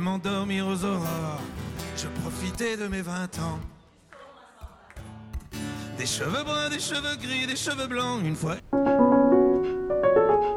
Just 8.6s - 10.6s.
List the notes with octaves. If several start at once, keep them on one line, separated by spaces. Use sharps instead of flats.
C#4
C#4
B3
C#4
F#4
D5
C#5
A4
G#4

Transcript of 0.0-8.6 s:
m'endormir aux aurores. Je profitais de mes 20 ans. Des cheveux bruns, des cheveux gris, des cheveux blancs, une fois